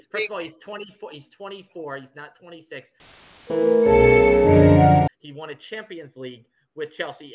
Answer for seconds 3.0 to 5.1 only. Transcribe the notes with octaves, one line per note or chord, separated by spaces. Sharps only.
E3 A3 A#4
B1 C#3 A4 C#7
F#2 D3 F3 D4 A#4 D#5
F#5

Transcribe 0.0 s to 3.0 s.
First think- of all, he's 24. He's 24. He's not 26.